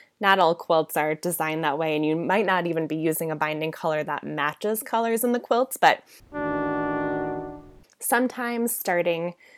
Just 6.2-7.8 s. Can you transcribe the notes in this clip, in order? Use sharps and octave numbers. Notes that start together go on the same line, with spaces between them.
A1 D#3 D4 F#4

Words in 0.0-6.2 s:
Not all quilts are designed that way, and you might not even be using a binding color that matches colors in the quilts, but